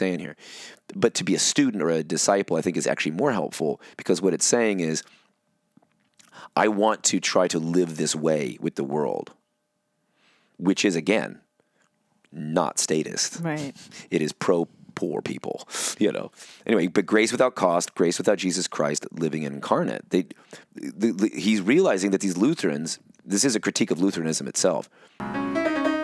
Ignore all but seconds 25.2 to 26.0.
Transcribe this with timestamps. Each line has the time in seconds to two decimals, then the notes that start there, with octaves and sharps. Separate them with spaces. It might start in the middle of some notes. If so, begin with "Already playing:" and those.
Already playing: C#2 B2 F#3
25.34 C#4
25.55 E4
25.65 D#4
25.75 C#4
25.85 D#4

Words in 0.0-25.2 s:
saying here. But to be a student or a disciple, I think is actually more helpful because what it's saying is, I want to try to live this way with the world, which is, again, not statist. Right. It is pro poor people, you know. Anyway, but grace without cost, grace without Jesus Christ living incarnate. They, the, the, he's realizing that these Lutherans, this is a critique of Lutheranism itself,